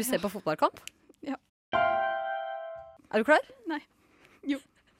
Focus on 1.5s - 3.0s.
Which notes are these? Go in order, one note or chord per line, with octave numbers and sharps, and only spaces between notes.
E5 F5 G5 C6 F6